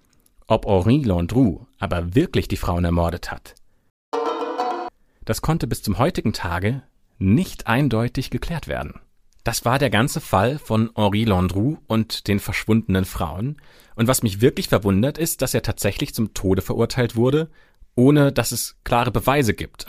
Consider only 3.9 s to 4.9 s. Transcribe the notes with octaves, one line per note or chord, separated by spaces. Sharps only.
D3 A#4 D5
E4 B4 D#5
D4 B4
B3 B4 F#5
F4